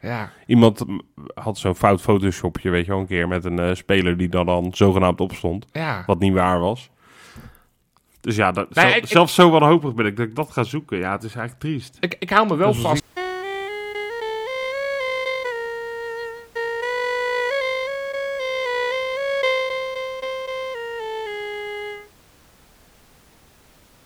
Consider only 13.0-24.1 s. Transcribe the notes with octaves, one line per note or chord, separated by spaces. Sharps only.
F#4
G4
G#4
G#4
A#4
A4
C5
C#5
C5
C5
B4
A#4
A#4
B4
C#5
C5
C#5
C#5
C5
B4
C5
C#5
C5
C5
C5
C5
C5
A#4
A4
G#4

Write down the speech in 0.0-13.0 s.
Ja. Iemand had zo'n fout photoshopje, weet je wel, een keer met een eh, speler die dan, dan zogenaamd opstond. ja. Wat niet waar was. Dus ja, dat, Nee, zelf- ik- zelfs zo wanhopig ben ik dat ik dat ga zoeken. Ja, het is eigenlijk triest. Ik, ik hou me wel vast.